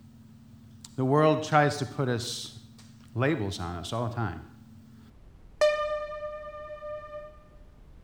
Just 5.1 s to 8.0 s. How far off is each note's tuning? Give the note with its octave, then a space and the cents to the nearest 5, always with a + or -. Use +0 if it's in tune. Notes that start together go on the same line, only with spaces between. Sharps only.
D5 +40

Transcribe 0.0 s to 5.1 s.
The world tries to put us labels on us all the time.